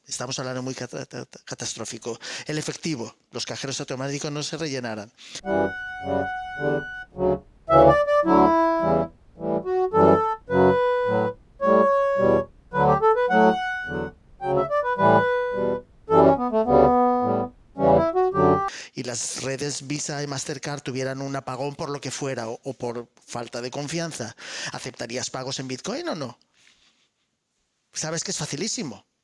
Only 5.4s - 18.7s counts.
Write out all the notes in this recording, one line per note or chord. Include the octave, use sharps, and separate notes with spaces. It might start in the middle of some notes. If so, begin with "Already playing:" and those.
F#2 E3 G3 F#5
F#2 C#3 G3
E2 D3 G3
D2 C#3 F#3
D2 C#3 E3 E5
D5
D5
D2 D3 F#3 E4
E2 C#3 E3 G3
A2 E3 G3
F#4
F#2 E3 G3 A4
F#2 C#3 F#3 B4
A2 F#3
A2 G3 C#5
E2 B2 G3
D2 D3 F#3 B4
G4
A4
B4
A2 F#3 F#5
E2 D3 F#3
D2 C#3 F#3 G5
E5
D5
B4
A2 E3 G3 B4
E2 B2 G3
F#2 E3 G3 A4
C#4
B3
A3
D2 C#3 G3 B3
A2 G3
E2 C#3 E3 G3 C#4
E4
F#4
F#2 D3 F#3 G4